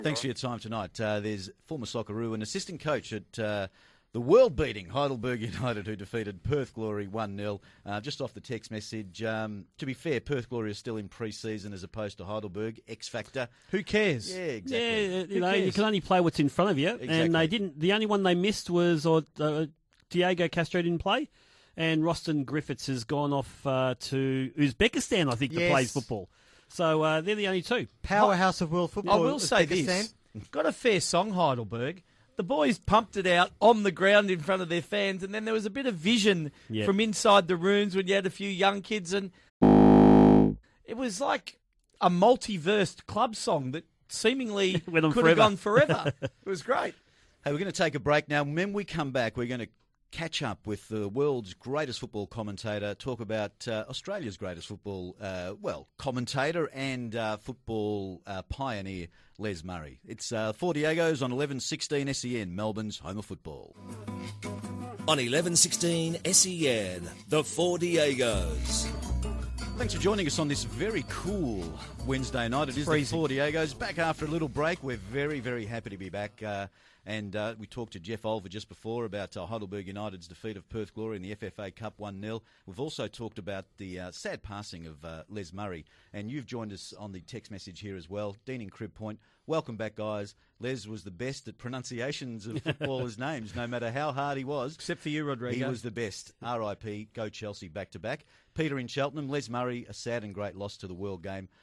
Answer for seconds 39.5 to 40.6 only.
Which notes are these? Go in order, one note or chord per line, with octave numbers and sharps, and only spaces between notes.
G#1